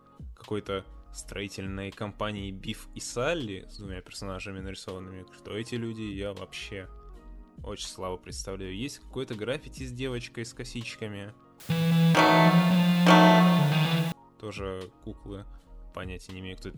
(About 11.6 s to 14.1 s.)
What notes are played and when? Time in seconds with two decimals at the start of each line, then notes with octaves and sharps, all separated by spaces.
11.70 E3
11.92 E3
12.15 D#3 E3 F#3 A3
12.45 F3
12.71 F#3
12.75 F3
13.06 D#3 F#3 A3
13.58 D3
13.72 D#3
13.85 E3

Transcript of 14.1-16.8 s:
тоже куклы, понятия не имею, кто это.